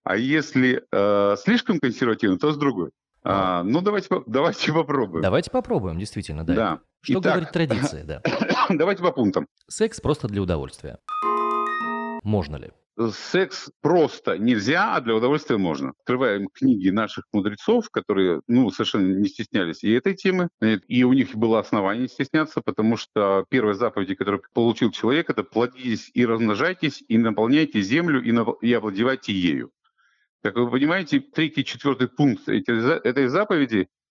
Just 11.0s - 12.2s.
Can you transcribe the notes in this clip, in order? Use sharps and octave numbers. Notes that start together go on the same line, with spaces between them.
D#6
A#3 F4 G#4 C6
D#6
D#6
A#6
A#3 G#4 A#5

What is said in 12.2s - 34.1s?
Можно ли? секс просто нельзя, а для удовольствия можно. Открываем книги наших мудрецов, которые ну, совершенно не стеснялись и этой темы, и у них было основание стесняться, потому что первая заповедь, которую получил человек, это плодитесь и размножайтесь, и наполняйте землю, и, нап- и овладевайте ею. Как вы понимаете, третий, четвертый пункт этой заповеди